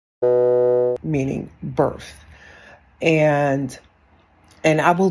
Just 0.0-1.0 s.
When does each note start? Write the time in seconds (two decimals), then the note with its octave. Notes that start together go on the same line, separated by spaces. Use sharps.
0.23 B2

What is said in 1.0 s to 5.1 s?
meaning birth. And and I will